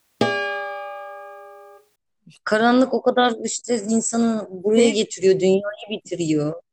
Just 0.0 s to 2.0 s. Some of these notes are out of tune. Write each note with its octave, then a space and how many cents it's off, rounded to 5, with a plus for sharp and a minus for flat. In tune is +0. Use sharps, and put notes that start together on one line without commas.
G#4 -40 D5 -10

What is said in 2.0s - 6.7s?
Karanlık o kadar işte insanı buraya Sev, getiriyor, dünyayı bitiriyor.